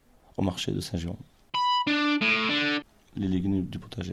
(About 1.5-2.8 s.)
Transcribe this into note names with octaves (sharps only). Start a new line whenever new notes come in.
B5
D4
A2
D3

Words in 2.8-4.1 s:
les légumes du potager.